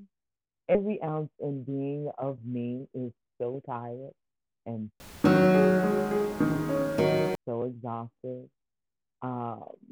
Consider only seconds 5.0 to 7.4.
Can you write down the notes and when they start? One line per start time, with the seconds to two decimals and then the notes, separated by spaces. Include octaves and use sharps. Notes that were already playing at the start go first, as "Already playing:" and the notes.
5.24 D#3 F#3
5.54 G#4
5.83 G#3
6.11 G#4
6.40 D#3
6.69 C#4
6.98 D#3 F#3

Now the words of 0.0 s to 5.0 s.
Every, ounce and being of me is so tired and